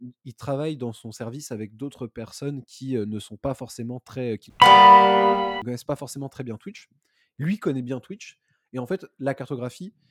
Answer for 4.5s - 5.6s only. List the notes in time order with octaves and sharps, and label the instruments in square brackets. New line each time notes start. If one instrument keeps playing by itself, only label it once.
[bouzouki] G3 A#3 B3 [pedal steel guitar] B5